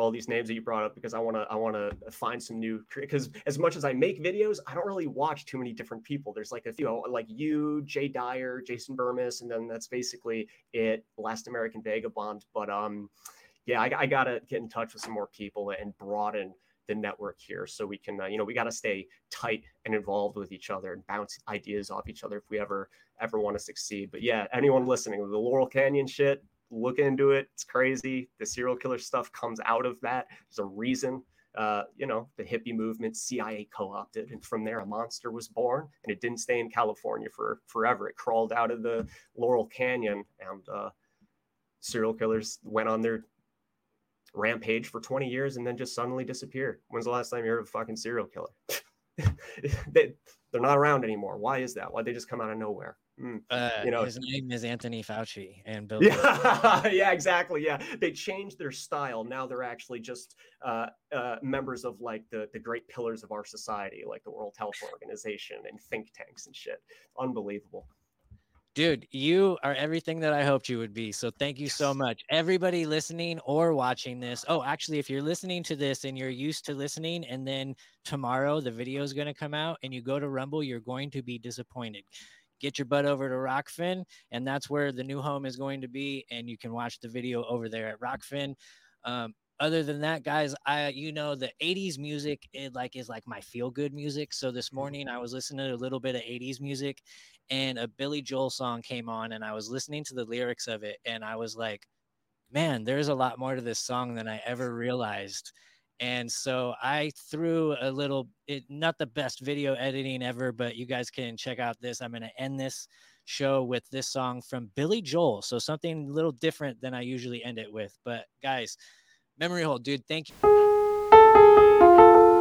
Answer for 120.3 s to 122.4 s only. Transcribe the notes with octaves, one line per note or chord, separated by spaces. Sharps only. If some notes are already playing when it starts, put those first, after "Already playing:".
G#4
A4
G#4
G#4
F4
A4
A4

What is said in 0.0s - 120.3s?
all these names that you brought up because I want to I want to find some new because as much as I make videos, I don't really watch too many different people. There's like a few like you, Jay Dyer, Jason Bermas, and then that's basically it. Last American Vagabond, but um, yeah, I, I gotta get in touch with some more people and broaden the network here so we can uh, you know we got to stay tight and involved with each other and bounce ideas off each other if we ever ever want to succeed. But yeah anyone listening the laurel canyon shit look into it. It's crazy. The serial killer stuff comes out of that. There's a reason uh, you know the hippie movement cia co-opted and from there a monster was born and it didn't stay in california for forever. It crawled out of the laurel canyon and uh, serial killers went on their rampage for 20 years and then just suddenly disappear. When's the last time you heard of a fucking serial killer? they, they're not around anymore. Why is that? Why they just come out of nowhere? Hmm. uh You know- his name is anthony fauci and bill Yeah, yeah, exactly. Yeah, they changed their style. Now they're actually just uh, uh, members of like the the great pillars of our society, like the World Health Organization and think tanks and shit. Unbelievable. Dude, you are everything that I hoped you would be. So thank you so much. Everybody listening or watching this. Oh, actually, if you're listening to this and you're used to listening, and then tomorrow the video is going to come out and you go to Rumble, you're going to be disappointed. Get your butt over to Rokfin, and that's where the new home is going to be. And you can watch the video over there at Rokfin. Um, other than that, guys, I you know the 80s music it like is like my feel good music. So this mm-hmm. morning I was listening to a little bit of 80s music and a Billy Joel song came on and I was listening to the lyrics of it and I was like, man, there's a lot more to this song than I ever realized. And so I threw a little it not the best video editing ever, but you guys can check out this. I'm going to end this show with this song from Billy Joel. So something a little different than I usually end it with. But guys, Memory Hold, dude, thank